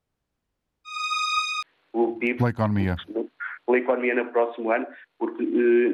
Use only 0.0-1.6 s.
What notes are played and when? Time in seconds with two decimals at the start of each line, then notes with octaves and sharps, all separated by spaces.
0.84 D#6